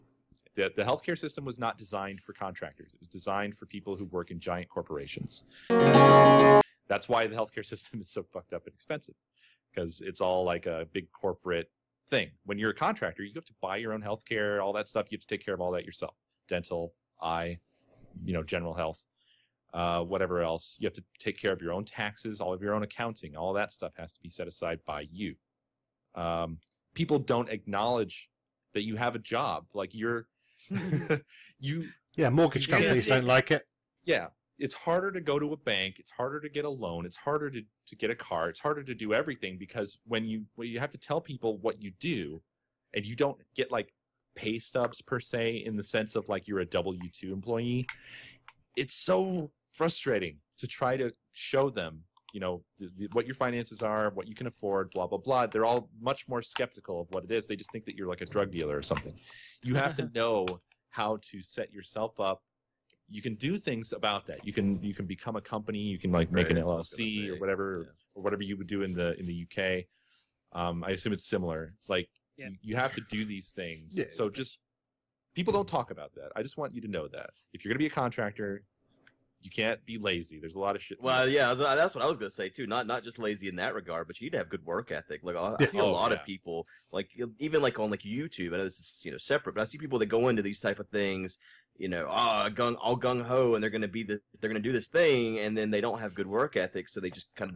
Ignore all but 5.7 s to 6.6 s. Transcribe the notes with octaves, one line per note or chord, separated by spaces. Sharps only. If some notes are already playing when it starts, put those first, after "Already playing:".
Already playing: F#3 A#3
C#3
D#4
C#3 C#4
G#3
C#3
G#3